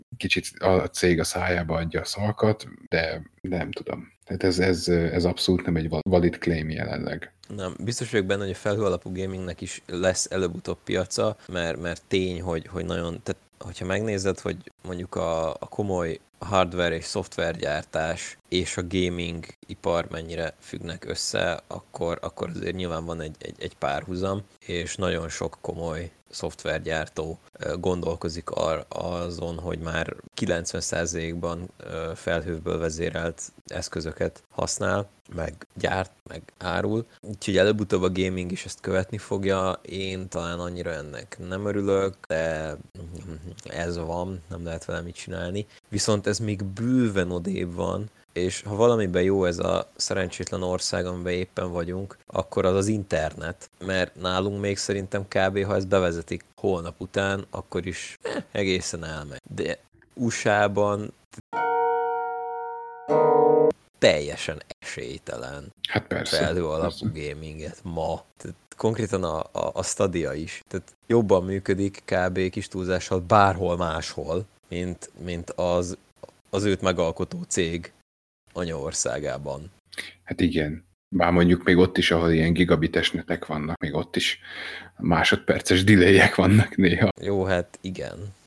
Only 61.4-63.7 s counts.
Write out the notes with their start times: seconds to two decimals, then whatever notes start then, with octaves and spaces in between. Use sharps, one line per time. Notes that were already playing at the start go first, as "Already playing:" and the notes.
61.53 A#4 F#5
63.08 D3 D#3 B3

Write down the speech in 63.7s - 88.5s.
teljesen esélytelen Hát persze. felhő alapú gaminget ma. Tehát konkrétan a, a, a Stadia is. Tehát jobban működik kb. kis túlzással bárhol máshol, mint, mint az, az őt megalkotó cég anyaországában. Hát igen. Bár mondjuk még ott is, ahol ilyen gigabites netek vannak, még ott is másodperces delayek vannak néha, Jó, hát igen.